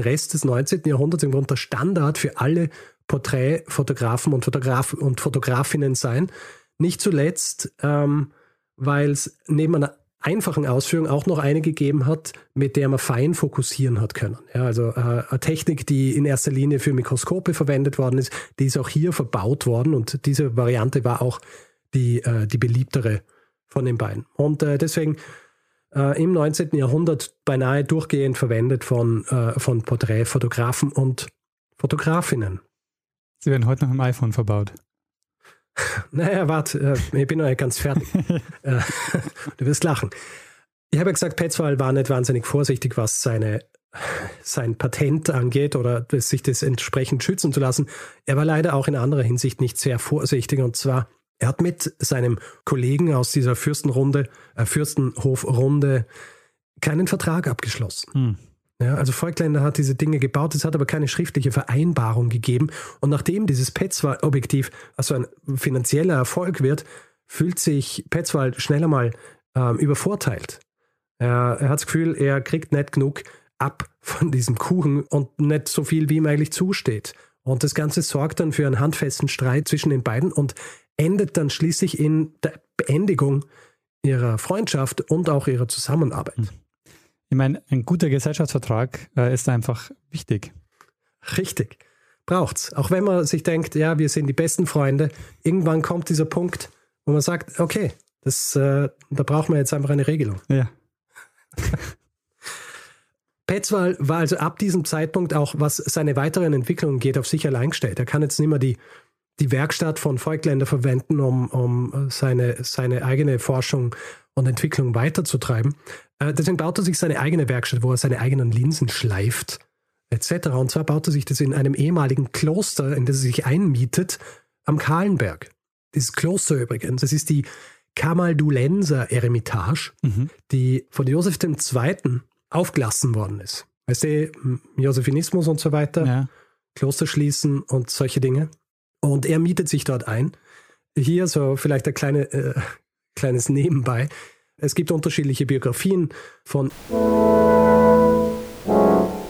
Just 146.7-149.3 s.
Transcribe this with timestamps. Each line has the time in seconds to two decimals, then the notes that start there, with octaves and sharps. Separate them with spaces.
146.90 E2 A3 B4
148.66 C#2 G#2 F#3 G#3 A3 C#4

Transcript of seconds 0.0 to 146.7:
Rest des 19. Jahrhunderts im Grunde der Standard für alle Porträtfotografen und, Fotograf und Fotografinnen sein. Nicht zuletzt, ähm, weil es neben einer einfachen Ausführung auch noch eine gegeben hat, mit der man fein fokussieren hat können. Ja, also äh, eine Technik, die in erster Linie für Mikroskope verwendet worden ist, die ist auch hier verbaut worden und diese Variante war auch die, äh, die beliebtere von den beiden. Und äh, deswegen äh, im 19. Jahrhundert beinahe durchgehend verwendet von, äh, von Porträtfotografen und Fotografinnen. Sie werden heute noch im iPhone verbaut. Naja, warte, äh, ich bin noch nicht ganz fertig. Äh, du wirst lachen. Ich habe ja gesagt, Petzval war nicht wahnsinnig vorsichtig, was seine, sein Patent angeht oder sich das entsprechend schützen zu lassen. Er war leider auch in anderer Hinsicht nicht sehr vorsichtig und zwar, er hat mit seinem Kollegen aus dieser Fürstenrunde, äh, Fürstenhofrunde keinen Vertrag abgeschlossen. Hm. Ja, also Volkländer hat diese Dinge gebaut, es hat aber keine schriftliche Vereinbarung gegeben. Und nachdem dieses Petzval-Objektiv also ein finanzieller Erfolg wird, fühlt sich Petzval schneller mal ähm, übervorteilt. Er, er hat das Gefühl, er kriegt nicht genug ab von diesem Kuchen und nicht so viel, wie ihm eigentlich zusteht. Und das Ganze sorgt dann für einen handfesten Streit zwischen den beiden und endet dann schließlich in der Beendigung ihrer Freundschaft und auch ihrer Zusammenarbeit. Mhm. Ich meine, ein guter Gesellschaftsvertrag äh, ist einfach wichtig. Richtig. Braucht's. Auch wenn man sich denkt, ja, wir sind die besten Freunde, irgendwann kommt dieser Punkt, wo man sagt, okay, das, äh, da brauchen wir jetzt einfach eine Regelung. Ja. Petzval war also ab diesem Zeitpunkt auch, was seine weiteren Entwicklungen geht, auf sich allein gestellt. Er kann jetzt nicht mehr die, die Werkstatt von Volkländer verwenden, um, um seine, seine eigene Forschung und Entwicklung weiterzutreiben. Äh, deswegen baut er sich seine eigene Werkstatt, wo er seine eigenen Linsen schleift, etc. Und zwar baut er sich das in einem ehemaligen Kloster, in das er sich einmietet, am Kahlenberg. Dieses Kloster übrigens, das ist die Kamaldulenser Eremitage, mhm. die von Josef II. aufgelassen worden ist. Weißt du, Josephinismus und so weiter, ja. Kloster schließen und solche Dinge. Und er mietet sich dort ein. Hier so vielleicht ein kleine, äh, kleines Nebenbei. Es gibt unterschiedliche Biografien von